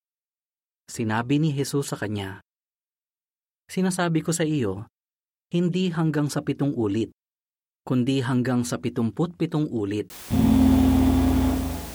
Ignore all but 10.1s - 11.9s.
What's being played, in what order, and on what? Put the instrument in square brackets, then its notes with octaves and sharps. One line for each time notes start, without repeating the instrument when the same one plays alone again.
[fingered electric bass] A#1 E2 A3 C4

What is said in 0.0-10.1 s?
Sinabi ni Jesus sa kanya, Sinasabi ko sa iyo, hindi hanggang sa pitong ulit, kundi hanggang sa pitumput pitong ulit.